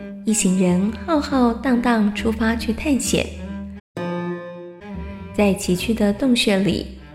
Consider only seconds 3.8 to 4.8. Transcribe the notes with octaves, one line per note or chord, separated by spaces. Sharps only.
F3